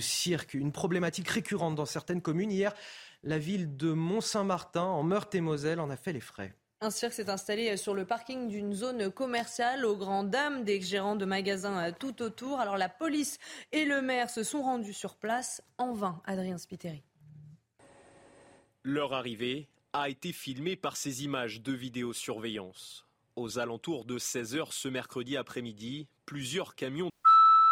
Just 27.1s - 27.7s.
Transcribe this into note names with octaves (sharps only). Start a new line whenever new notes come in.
E6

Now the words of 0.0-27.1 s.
cirques, une problématique récurrente dans certaines communes. Hier, la ville de Mont-Saint-Martin, en Meurthe-et-Moselle, en a fait les frais. Un cirque s'est installé sur le parking d'une zone commerciale aux grandes dames des gérants de magasins tout autour. Alors la police et le maire se sont rendus sur place en vain. Adrien Spiteri. Leur arrivée a été filmée par ces images de vidéosurveillance. Aux alentours de 16h ce mercredi après-midi, plusieurs camions